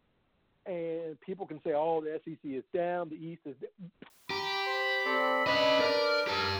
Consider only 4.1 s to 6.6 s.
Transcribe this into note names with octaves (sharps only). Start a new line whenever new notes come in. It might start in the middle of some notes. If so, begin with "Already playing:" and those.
G4 A#5 B5
C5 C6
C4 A4 D5
C#4 D4 B4 D#5 B5 D6
A#4 D5
G4 A#4 A5